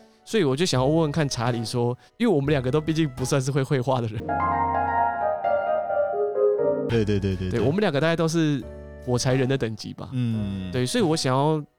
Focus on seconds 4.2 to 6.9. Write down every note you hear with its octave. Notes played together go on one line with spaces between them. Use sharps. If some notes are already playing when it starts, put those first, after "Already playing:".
Already playing: F2 D#3 A#3 D4
F5 G#5
C6
G5 A#5
F5 G#5
A#5
F5 G#5
D#5 G5
D5 F5
D#5 G5
D5 F5
G#4
G#4 C5
D3 G#3 C4 A#4 D5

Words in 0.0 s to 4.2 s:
所以我就想要问问看查理说，因为我们两个都毕竟不算是会绘画的人。